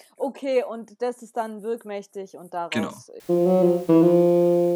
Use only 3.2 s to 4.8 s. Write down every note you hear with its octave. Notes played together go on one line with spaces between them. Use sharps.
F3
F#3
F3
E3
F3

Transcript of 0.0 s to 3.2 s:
Okay, und das ist dann wirkmächtig und daraus Genau.